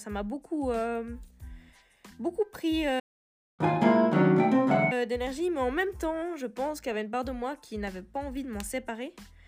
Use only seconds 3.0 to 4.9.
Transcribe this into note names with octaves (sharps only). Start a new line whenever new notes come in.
D#2 G#2 F4 G#5
A#2 G#3 A#3 E4 F4
D#3 F#3 C#4 D4
B2 A3 G5
C4
B1 E2 D3 G#3 E5 F#5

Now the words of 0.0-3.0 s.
ça m'a beaucoup, beaucoup pris